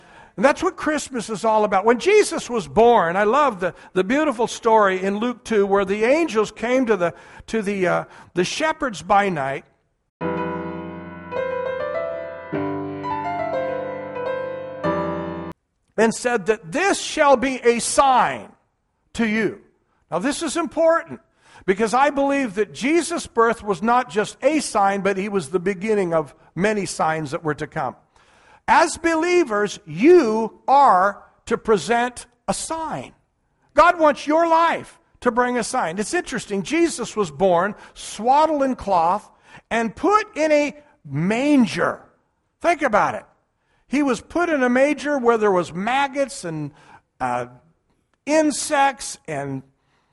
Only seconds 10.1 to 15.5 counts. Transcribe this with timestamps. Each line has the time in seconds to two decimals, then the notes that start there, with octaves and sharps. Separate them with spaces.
10.21 F2 E3 G3 B4
10.37 B4
11.32 B4
11.36 C5
11.51 B4
11.66 C5
11.80 D5
11.94 E5
12.52 G2 D3 G3
13.03 B5
13.10 A5
13.24 F5
13.39 E5
13.53 C5
13.68 B4
14.15 B4
14.26 C5
14.84 F2 E3 G3 D5